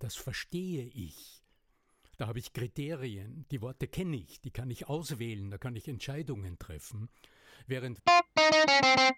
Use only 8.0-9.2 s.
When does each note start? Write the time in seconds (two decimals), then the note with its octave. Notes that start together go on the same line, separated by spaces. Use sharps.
8.08 F4
8.37 D#4
8.52 D#4
8.68 C#4
8.83 C4
8.97 C4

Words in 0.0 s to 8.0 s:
das verstehe ich. Da habe ich Kriterien, die Worte kenne ich, die kann ich auswählen, da kann ich Entscheidungen treffen. Während